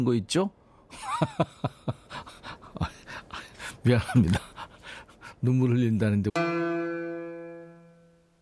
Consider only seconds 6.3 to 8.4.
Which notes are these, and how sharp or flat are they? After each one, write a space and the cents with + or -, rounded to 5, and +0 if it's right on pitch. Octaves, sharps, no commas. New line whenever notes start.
E3 +40